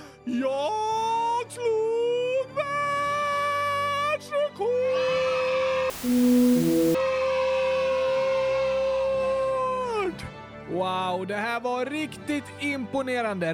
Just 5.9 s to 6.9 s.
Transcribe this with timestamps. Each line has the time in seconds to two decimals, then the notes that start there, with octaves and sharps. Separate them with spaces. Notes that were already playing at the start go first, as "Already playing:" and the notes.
6.03 B3
6.55 E3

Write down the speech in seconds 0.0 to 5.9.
Jag slog